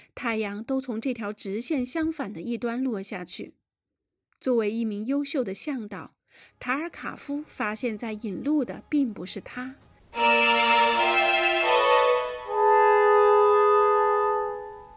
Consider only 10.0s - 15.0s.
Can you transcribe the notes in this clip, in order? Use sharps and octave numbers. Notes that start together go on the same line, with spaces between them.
A#3 A#4 D5 E6
F4 E5 G5
A4 B4 C#5 D#5 A5 C#6
G#4 B4 A5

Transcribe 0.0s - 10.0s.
太阳都从这条直线相反的一端落下去。作为一名优秀的向导，塔尔卡夫发现，在引路的并不是他，